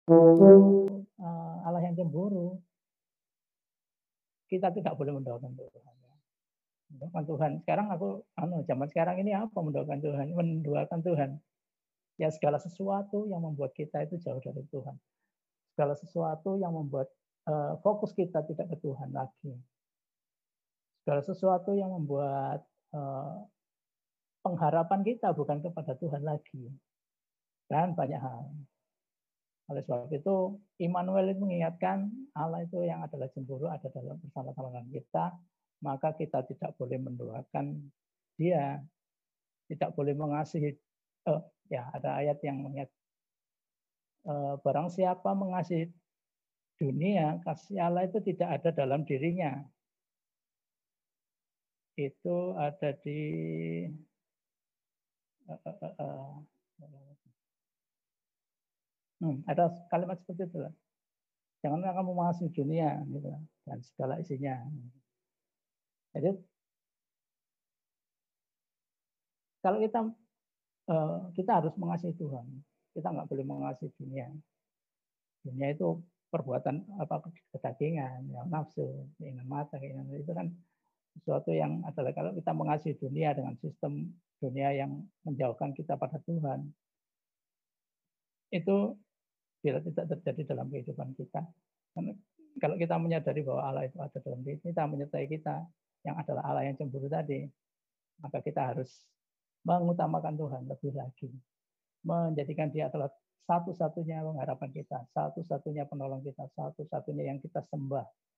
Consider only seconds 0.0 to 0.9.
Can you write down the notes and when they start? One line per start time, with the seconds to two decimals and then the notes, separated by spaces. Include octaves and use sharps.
0.09 E3
0.40 G3